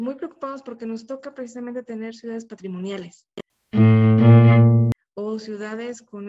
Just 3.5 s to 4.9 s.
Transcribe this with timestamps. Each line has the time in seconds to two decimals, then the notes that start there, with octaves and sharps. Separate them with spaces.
3.74 A2
4.19 A#2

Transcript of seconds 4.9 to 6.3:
o ciudades con